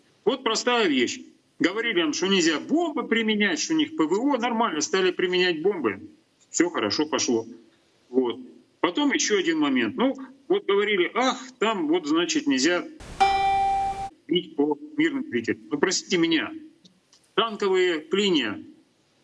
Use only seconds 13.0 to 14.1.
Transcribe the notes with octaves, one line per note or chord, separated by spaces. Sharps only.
G4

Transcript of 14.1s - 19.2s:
бить по мирным жителям. Ну, простите меня, танковые клинья